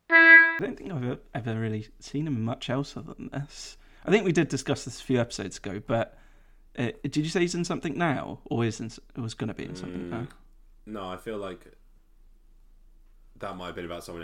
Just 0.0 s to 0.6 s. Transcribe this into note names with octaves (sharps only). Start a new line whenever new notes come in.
E4